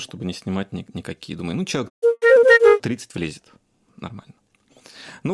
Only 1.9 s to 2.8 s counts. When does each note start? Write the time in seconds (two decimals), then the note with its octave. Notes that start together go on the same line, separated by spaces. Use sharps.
2.03 A#4
2.22 A#4
2.29 C5
2.37 A#4
2.44 C5
2.48 A#4
2.61 G#4 A#4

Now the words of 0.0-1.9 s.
чтобы не снимать ни- никакие. Думаю, ну, человек